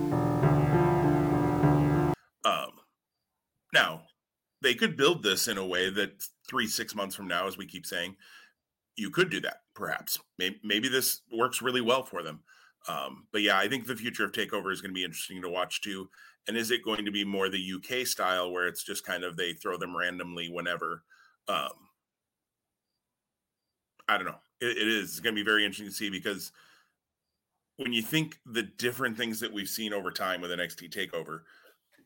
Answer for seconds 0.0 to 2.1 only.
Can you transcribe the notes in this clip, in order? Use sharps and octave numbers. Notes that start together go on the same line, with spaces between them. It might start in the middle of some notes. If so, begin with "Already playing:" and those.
Already playing: D3 F3
E1
D2
F3
D3
E1
D2
F3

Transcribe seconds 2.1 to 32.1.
Um, now they could build this in a way that three six months from now, as we keep saying, you could do that perhaps. Maybe, maybe this works really well for them. Um, but yeah, I think the future of Takeover is going to be interesting to watch too. And is it going to be more the UK style where it's just kind of they throw them randomly whenever? Um, I don't know. it, it is going to be very interesting to see because when you think the different things that we've seen over time with an NXT Takeover,